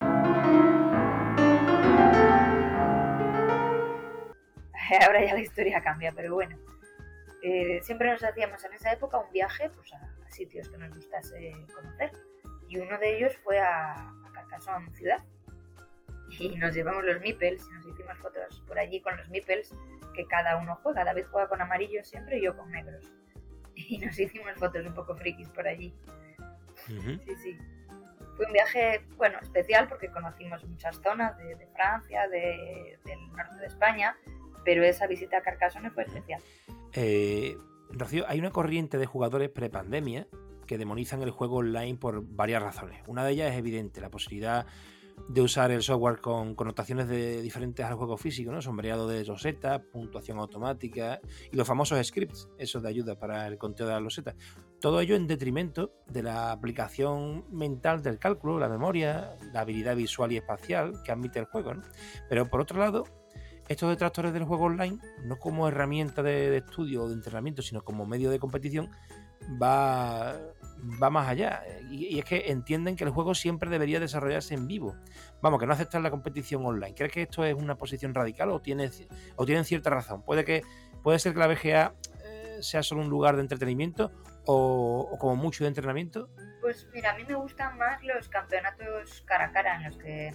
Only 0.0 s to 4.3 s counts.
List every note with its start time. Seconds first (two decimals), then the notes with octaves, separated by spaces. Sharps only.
0.01 C#2 C#3 E3 E4
0.24 F4
0.34 E4
0.44 D#4
0.53 E4
0.92 A1 A2 E3
1.37 D4
1.68 F4
1.82 F#1 E2 C#3 F#4
1.97 G4
2.13 A4
2.29 G4
2.74 C#2 C#3 E3
3.19 G#4
3.34 A4
3.49 A#4